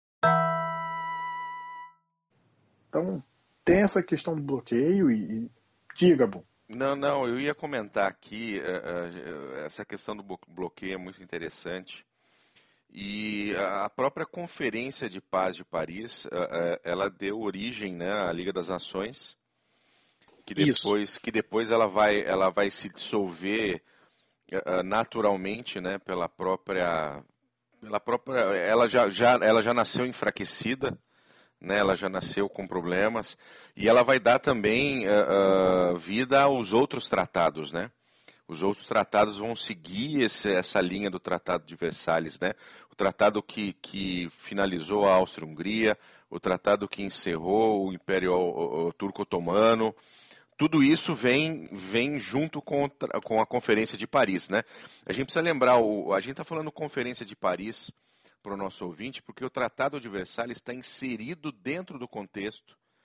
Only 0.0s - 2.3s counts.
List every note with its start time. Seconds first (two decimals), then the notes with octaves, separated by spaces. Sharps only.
0.23 E3 E5 F#5 B5 E6 G6